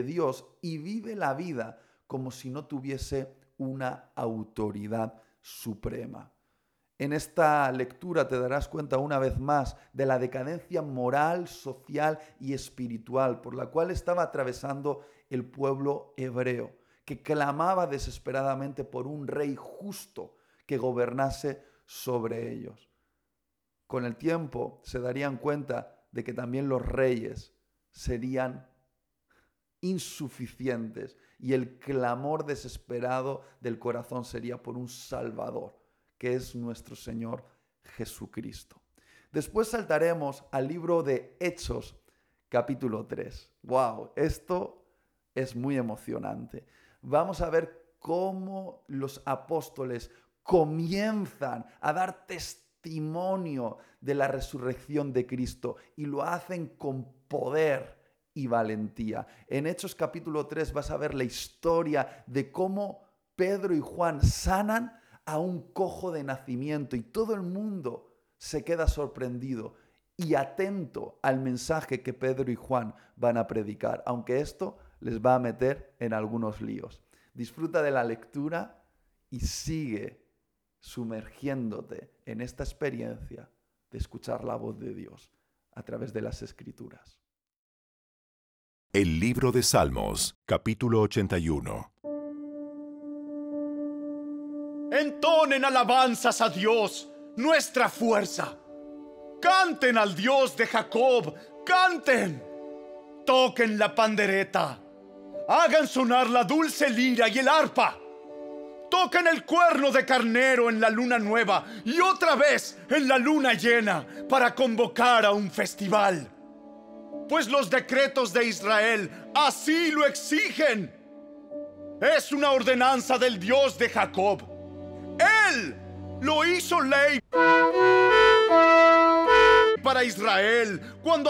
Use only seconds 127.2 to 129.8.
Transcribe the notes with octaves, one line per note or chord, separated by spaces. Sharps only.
E4 B4
F#4 B4
A4
E4 E5
A4 B4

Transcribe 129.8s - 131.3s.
para Israel cuando